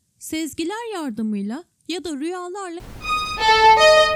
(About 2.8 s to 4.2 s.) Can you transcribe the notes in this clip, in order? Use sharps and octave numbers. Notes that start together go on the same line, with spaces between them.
D#6
A4
D#5